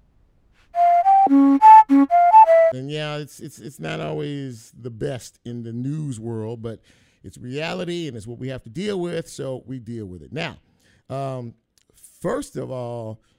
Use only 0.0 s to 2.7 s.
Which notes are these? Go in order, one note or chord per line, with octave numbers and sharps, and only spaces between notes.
F5
G5
C#4
A5
C#4
F5
A5
E5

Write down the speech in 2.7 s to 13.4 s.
And yeah, it's it's it's not always the best in the news world, but it's reality and it's what we have to deal with, so we deal with it. Now, um, first of all,